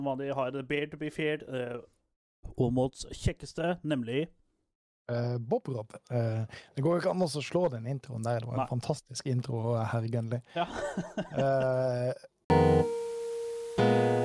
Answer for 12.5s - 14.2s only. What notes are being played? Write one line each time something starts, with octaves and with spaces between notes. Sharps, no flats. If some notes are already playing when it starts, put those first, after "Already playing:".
Already playing: F2 D#3 G#3 B3 A#4
A#2 G#3 B3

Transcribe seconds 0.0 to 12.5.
vanlig har det bear to be feared. Uh, Åmots kjekkeste, nemlig Uh, Bob Rob. Uh, det går ikke an å slå den introen der. Det var en Nei. fantastisk intro, herr Gunley. Ja, uh,